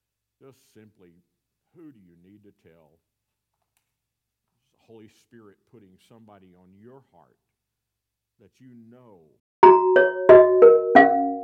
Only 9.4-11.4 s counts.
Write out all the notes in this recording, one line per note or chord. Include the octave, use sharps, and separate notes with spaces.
F#4 A#5
C#5
F#4 D#5
A#4
C#4 F5